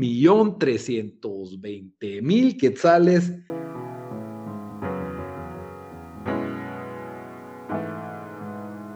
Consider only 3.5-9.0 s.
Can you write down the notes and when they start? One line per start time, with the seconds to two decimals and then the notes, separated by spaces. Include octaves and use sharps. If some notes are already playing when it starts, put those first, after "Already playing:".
Already playing: C#3 E3 B3 E4
3.75 B2
4.11 A2
4.46 G#2
4.70 G#2
4.82 F#2 C#3 F#3 B3 F#4
5.00 E2
5.18 F#2
5.36 E2
5.54 F#2
5.90 E2
6.15 G#2
6.25 F#2 B2 G#3 C#4 E4
7.69 G#2 E3 A3
8.41 G#2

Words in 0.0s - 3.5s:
millón trescientos veinte mil quetzales